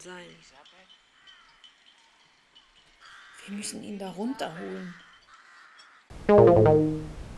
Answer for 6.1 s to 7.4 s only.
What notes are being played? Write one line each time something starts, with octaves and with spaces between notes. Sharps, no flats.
G#3
A#2
F3
A2
D#3